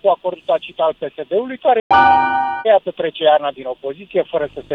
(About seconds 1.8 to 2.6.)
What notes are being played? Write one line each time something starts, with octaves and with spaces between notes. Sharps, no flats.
G5 A#5 D6 F#6